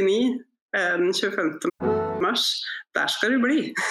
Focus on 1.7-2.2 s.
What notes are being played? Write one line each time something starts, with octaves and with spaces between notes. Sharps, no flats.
F#2 E3 A3 B3 F#4